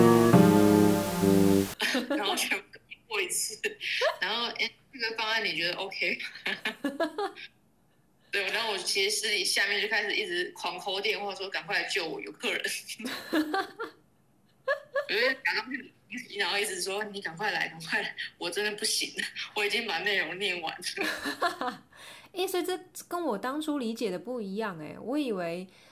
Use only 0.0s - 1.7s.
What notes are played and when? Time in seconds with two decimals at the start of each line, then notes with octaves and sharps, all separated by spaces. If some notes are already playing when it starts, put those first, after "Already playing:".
Already playing: A#2 E3 F#3
0.33 G#2 F3 G3
1.21 G2